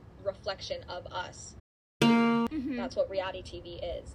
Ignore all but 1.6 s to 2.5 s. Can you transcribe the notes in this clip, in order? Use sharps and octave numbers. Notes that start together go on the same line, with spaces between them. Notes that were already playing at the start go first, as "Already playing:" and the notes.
A#3